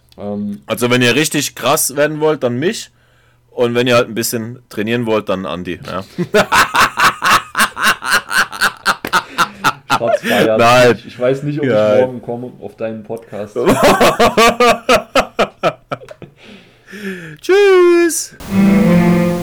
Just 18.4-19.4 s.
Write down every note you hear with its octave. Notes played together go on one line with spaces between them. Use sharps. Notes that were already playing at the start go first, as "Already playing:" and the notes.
A2 E3 G3
F3